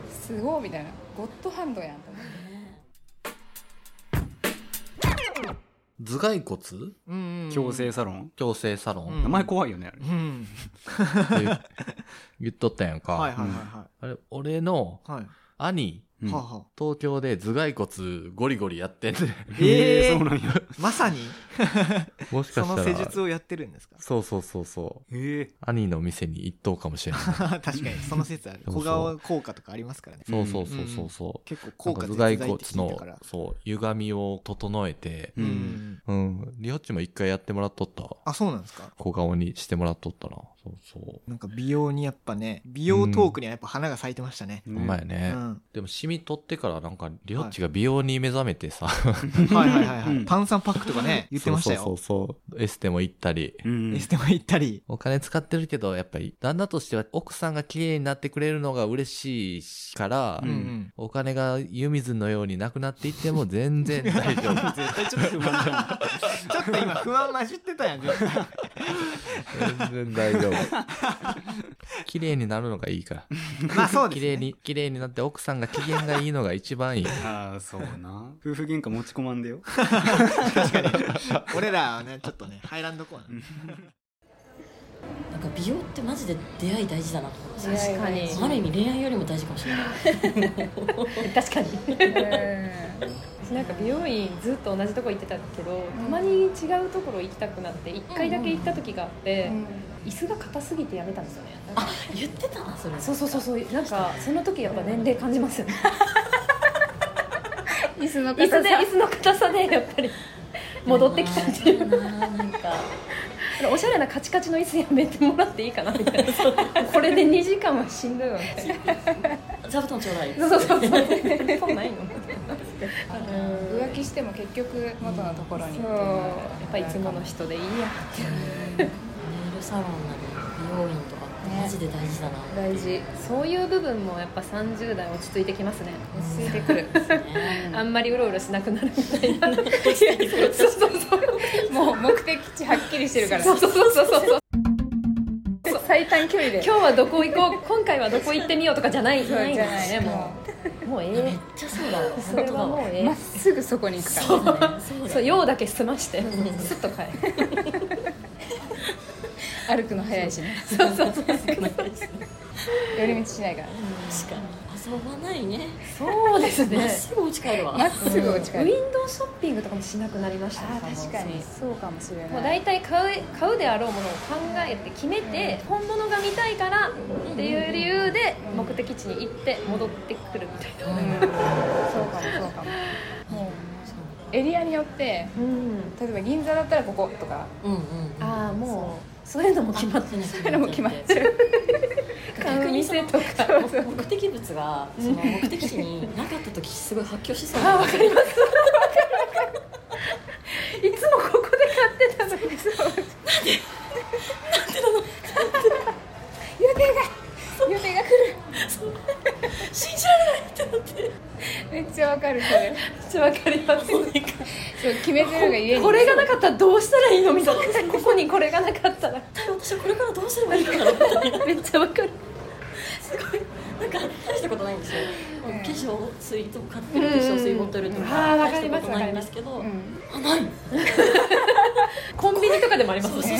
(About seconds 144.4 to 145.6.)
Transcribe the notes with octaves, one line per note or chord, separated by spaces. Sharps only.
A#3
A#3
C4
A#3
A#3
A#3
A3
G3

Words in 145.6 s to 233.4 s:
そう最短距離で。今日はどこ行こう？今回はどこ行ってみようとかじゃない。じゃない。ねもう。もうええ。めっちゃそうだわ。それはもうええ。まっすぐそこに行くから。ねそうだそう用だけ済まして。スッと帰る。歩くの早いしね。そうそうそう寄り道しないからね。確かに。遊ばないね。そうですね。まっすぐお家帰るわ。まっすぐ落ちウ帰る。ィンドウショッピングとかもしなくなりました。ねあー確かに。そうかもしれない。もう大体買う買うであろうものを考えて決めて、本物が見たいからっていう理由で目的地に行って戻ってくるみたいな、うん。そうかもそうかも。も。うエリアによってうん、例えば銀座だったらこことか。うんうんああもうそういうのも決まってる。そういうのも決まっちゃう買う店とか目的物がその目的地になかった時すごい発狂しそうあわかります。いつもここで買ってたのに。そう予定が予定が来る。信じられないってなって。めっちゃわかるそれ。めっちゃわかります。そう決めてるがゆえに。これがなかったらどうしたらいいのみたいな。ここにこれがなかったら。私はこれからどうすればいいかなみたいなめっちゃわかる。すごい。なんか大したことないんですよ、化粧水とか買ってる化粧水ボトルとうんかあーわかります大したことないんですけど、うん。あない。コンビニとかでもありますね。